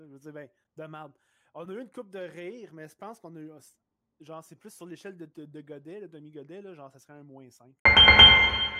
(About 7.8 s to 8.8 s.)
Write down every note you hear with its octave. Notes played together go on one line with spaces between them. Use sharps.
C7
G7
C7
G7